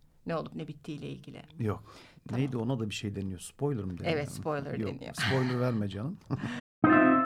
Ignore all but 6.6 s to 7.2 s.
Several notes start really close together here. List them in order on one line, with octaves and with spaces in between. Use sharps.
D#4 C5 F4 E5 C4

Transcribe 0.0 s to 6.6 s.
Ne olup ne bittiğiyle ilgili. Yok. Tamam. Neydi ona da bir şey deniyor. Spoiler mı deniyor? Evet spoiler Yok, deniyor. Spoiler verme canım.